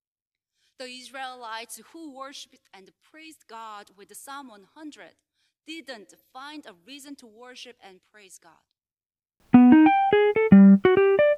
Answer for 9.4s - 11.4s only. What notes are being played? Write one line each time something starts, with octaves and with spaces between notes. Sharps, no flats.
B3
D#4
G5
G#4
A4
G3
F#4
G4
D5